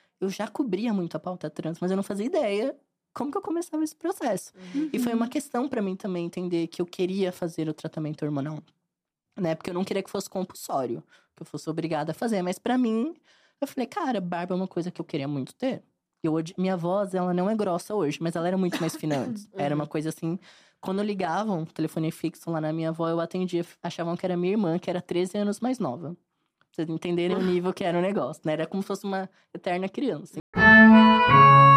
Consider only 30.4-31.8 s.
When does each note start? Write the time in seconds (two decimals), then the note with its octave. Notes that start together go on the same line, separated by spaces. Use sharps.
30.56 A3 A4
30.93 B4
31.18 B4
31.30 C#3 C#5